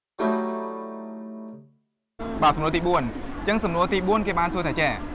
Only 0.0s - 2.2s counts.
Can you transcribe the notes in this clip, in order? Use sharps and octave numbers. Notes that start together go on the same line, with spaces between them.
F#3 G3 A3 D#4 E4 F#4